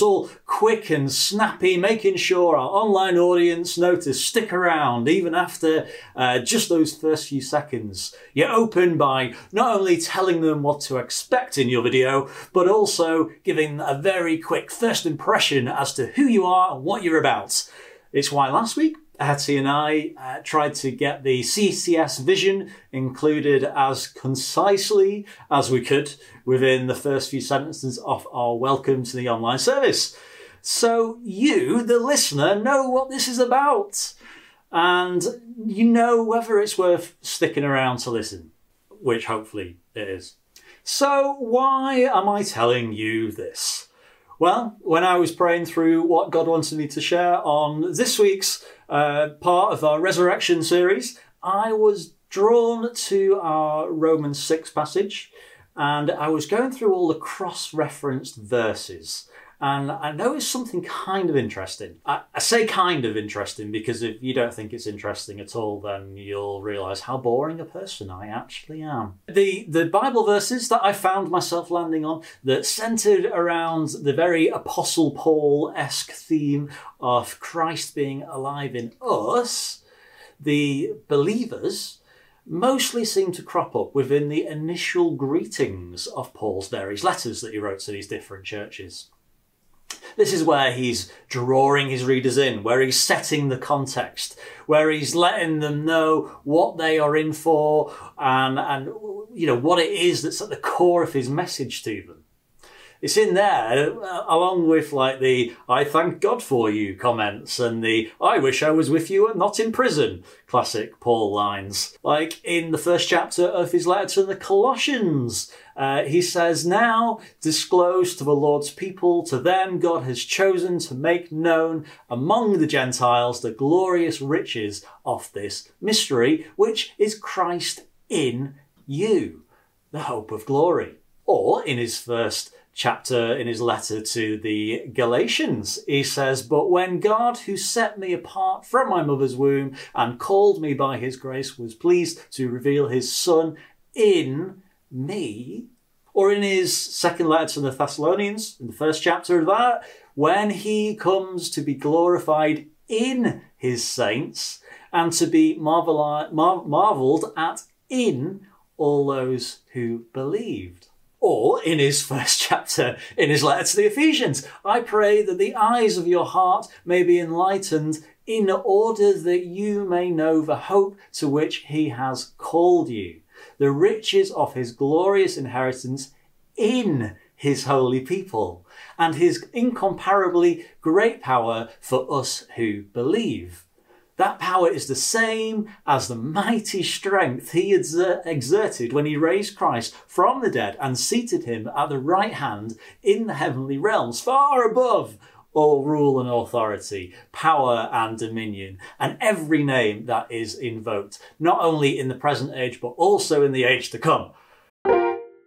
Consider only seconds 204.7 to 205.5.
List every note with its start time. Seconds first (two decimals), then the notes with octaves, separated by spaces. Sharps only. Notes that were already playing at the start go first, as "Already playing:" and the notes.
204.85 G4
204.89 A#4
204.92 F4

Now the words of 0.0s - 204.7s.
all quick and snappy, making sure our online audience to stick around even after uh, just those first few seconds. You open by not only telling them what to expect in your video, but also giving a very quick first impression as to who you are and what you're about. It's why last week Hattie and I uh, tried to get the CCS vision included as concisely as we could within the first few sentences of our welcome to the online service. So you, the listener, know what this is about. And you know whether it's worth sticking around to listen, which hopefully it is. So why am I telling you this? Well, when I was praying through what God wanted me to share on this week's uh, part of our resurrection series, I was drawn to our Romans 6 passage and I was going through all the cross referenced verses and I noticed something kind of interesting. I, I, say kind of interesting because if you don't think it's interesting at all, then you'll realise how boring a person I actually am. The the Bible verses that I found myself landing on that centered around the very Apostle Paul esque theme of Christ being alive in us, the believers mostly seem to crop up within the initial greetings of Paul's various letters that he wrote to these different churches. This is where he's drawing his readers in, where he's setting the context, where he's letting them know what they are in for and, and you know, what it is that's at the core of his message to them. It's in there, uh, along with like the I thank God for you comments and the I wish I was with you and not in prison classic Paul lines. Like in the first chapter of his letter to the Colossians, uh, he says, Now disclose to the Lord's people, to them God has chosen to make known among the Gentiles the glorious riches of this mystery, which is Christ in you, the hope of glory. Or in his first chapter in his letter to the Galatians. He says, But when God, who set me apart from my mother's womb and called me by his grace, was pleased to reveal his Son in me, or in his second letter to the Thessalonians, in the first chapter of that, when he comes to be glorified in his saints and to be mar- marveled at in all those who believed. Or in his first chapter, in his letter to the Ephesians, I pray that the eyes of your heart may be enlightened in order that you may know the hope to which he has called you, the riches of his glorious inheritance in his holy people and his incomparably great power for us who believe. That power is the same as the mighty strength he exerted when he raised Christ from the dead and seated him at the right hand in the heavenly realms, far above all rule and authority, power and dominion, and every name that is invoked, not only in the present age, but also in the age to come.